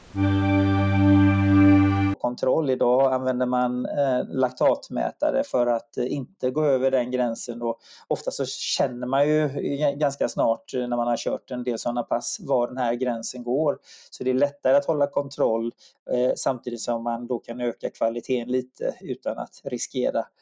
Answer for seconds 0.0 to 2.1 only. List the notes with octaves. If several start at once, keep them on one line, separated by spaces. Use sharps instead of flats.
G2 D4 G5 D6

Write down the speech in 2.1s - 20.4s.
kontroll. Idag använder man eh, laktatmätare för att eh, inte gå över den gränsen. Och ofta så känner man ju ganska snart när man har kört en del sådana pass var den här gränsen går. Så det är lättare att hålla kontroll eh, samtidigt som man då kan öka kvaliteten lite utan att riskera